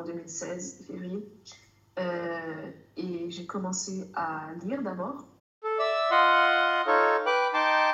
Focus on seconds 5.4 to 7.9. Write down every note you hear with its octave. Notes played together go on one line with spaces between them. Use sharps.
A4
D5 E5 E6
F4 D#5 F#5 C6
D#4 F4 A4 C#5
B4 G5 D6 F#6
D#4 G5 A5 C6 D6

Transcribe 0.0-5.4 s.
2016, février. Euh, et j'ai commencé à lire d'abord,